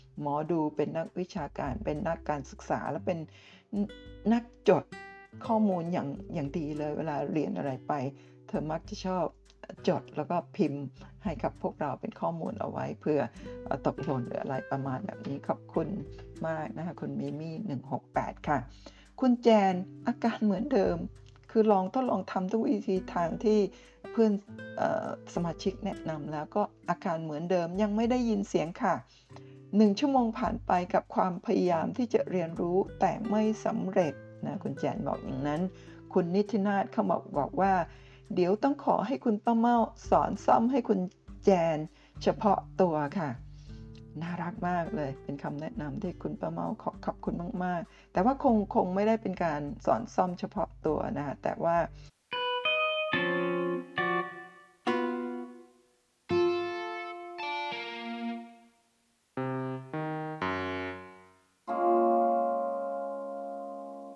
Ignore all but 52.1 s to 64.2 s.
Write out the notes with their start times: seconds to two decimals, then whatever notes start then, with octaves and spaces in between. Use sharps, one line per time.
52.33 B4
52.65 D#5
53.13 F3 C4 C#4 A5
53.98 F3 F#4 D5
54.87 B3 F4 F#4
56.30 F4 A4
57.40 D5 A5
57.72 A#3
59.37 C3
59.93 D#3
60.41 F#2
61.67 G#3 A#3 C#4 F4